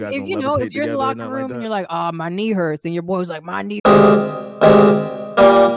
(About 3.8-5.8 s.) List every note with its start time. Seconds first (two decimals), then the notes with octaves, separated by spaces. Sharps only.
3.85 D2 C3 D#3 G#3
4.62 D2 C3 D#3 G#3
5.37 A#2 G3 A#3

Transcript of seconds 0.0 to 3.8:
guys if you know, if you're in the locker room like and you're like, "Oh, my knee hurts," and your boy's like, "My knee